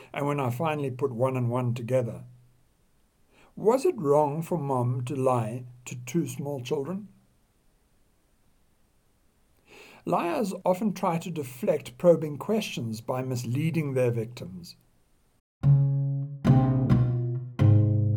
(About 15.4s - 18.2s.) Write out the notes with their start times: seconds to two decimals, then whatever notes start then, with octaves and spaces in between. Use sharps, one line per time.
15.63 C#3
16.45 A#1 C3
16.90 B2 F4
17.59 G#2 C3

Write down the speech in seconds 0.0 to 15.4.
and when I finally put one and one together. Was it wrong for Mom to lie to two small children? Liars often try to deflect probing questions by misleading their victims.